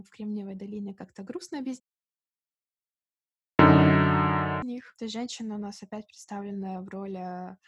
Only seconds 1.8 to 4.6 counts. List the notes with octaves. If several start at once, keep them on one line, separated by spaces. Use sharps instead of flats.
F#2 D3 D#4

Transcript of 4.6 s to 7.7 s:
них. То есть женщина у нас опять представлена в роли